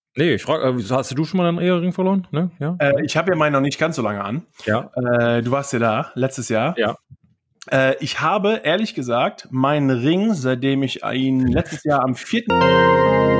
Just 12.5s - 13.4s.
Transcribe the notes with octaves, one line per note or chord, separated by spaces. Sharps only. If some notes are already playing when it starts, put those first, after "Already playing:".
Already playing: F2 F3 A#4 A#5
C#3 C5 C6
G#3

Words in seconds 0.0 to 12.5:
Nee, ich frage, äh, hast du schon mal einen Ehering verloren? Ne? Ja? Äh, ich habe ja meinen noch nicht ganz so lange an. Ja. Äh, du warst ja da, letztes Jahr. Ja. Äh, ich habe, ehrlich gesagt, meinen Ring, seitdem ich ihn letztes Jahr am 4.